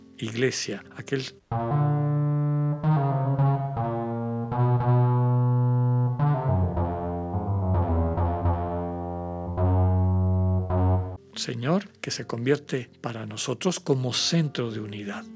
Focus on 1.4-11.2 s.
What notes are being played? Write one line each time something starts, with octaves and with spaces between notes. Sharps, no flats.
A#2
D3
D#3
C#3
C3
C#3
C#3
A#2
B2
B2
D3
C3
F#2
F2
F2
G#2
G2
F#2
F2
E2
F2
F2
F#2
F#2